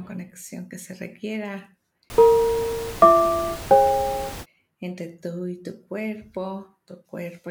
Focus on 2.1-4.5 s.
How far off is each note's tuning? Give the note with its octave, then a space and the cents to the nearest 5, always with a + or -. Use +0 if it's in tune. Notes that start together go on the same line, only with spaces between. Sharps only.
A#4 -30 A#5 +30
F4 -25 E5 +10 D6 +0
G#4 +0 C#5 -40 G5 +45